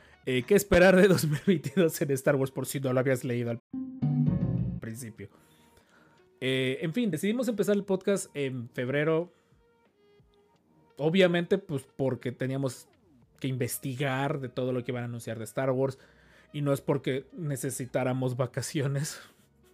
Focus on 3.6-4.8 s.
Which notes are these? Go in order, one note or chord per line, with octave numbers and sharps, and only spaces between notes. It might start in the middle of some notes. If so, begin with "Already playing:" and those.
C4
D3 D#3 B3
B1 A2 D#3 F#3
A1 B2 F3
C2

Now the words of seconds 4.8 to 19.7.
principio? Eh, en fin, decidimos empezar el podcast en febrero. Obviamente, pues porque teníamos que investigar de todo lo que iban a anunciar de Star Wars. Y no es porque necesitáramos vacaciones